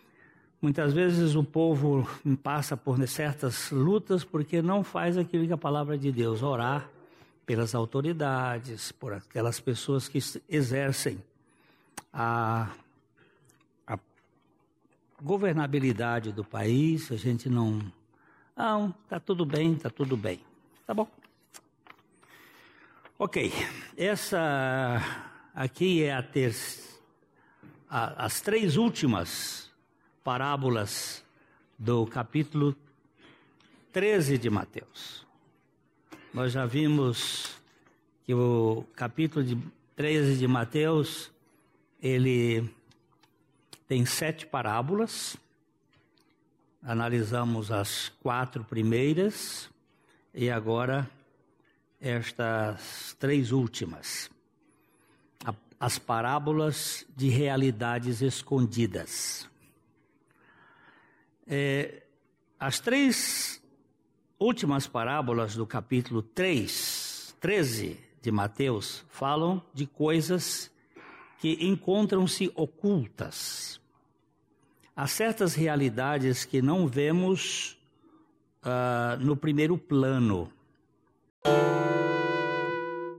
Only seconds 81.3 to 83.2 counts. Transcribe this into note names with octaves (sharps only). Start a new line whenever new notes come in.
D3 E3 F4 A4 B4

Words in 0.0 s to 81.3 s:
Muitas vezes o povo passa por certas lutas porque não faz aquilo que a palavra de Deus, orar pelas autoridades, por aquelas pessoas que exercem a, a governabilidade do país, a gente não. Não, tá tudo bem, tá tudo bem. Tá bom. Ok, essa aqui é a ter, a, as três últimas parábolas do capítulo 13 de Mateus. Nós já vimos que o capítulo de 13 de Mateus, ele tem sete parábolas. Analisamos as quatro primeiras e agora estas três últimas. As parábolas de realidades escondidas. É, as três últimas parábolas do capítulo 3, 13 de Mateus falam de coisas que encontram-se ocultas. Há certas realidades que não vemos uh, no primeiro plano.